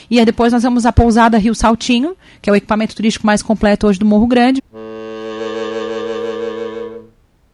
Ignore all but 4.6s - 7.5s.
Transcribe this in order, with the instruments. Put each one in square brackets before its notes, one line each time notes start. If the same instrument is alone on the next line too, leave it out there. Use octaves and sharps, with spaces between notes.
[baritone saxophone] A2
[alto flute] A#4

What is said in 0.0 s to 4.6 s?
E depois nós vamos à pousada Rio Saltinho, que é o equipamento turístico mais completo hoje do Morro Grande.